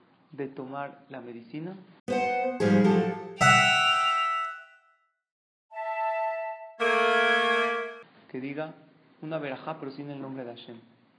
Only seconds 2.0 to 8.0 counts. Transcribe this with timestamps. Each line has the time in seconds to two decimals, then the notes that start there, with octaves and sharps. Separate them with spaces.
2.08 B3 C5 F#5
2.60 G#2 F3 G3 D#4 G#4
2.84 F3 F#3 G4 A4
3.41 E5 F#5 G5 F7
5.71 E5 A5
6.80 A3 A#3 G#6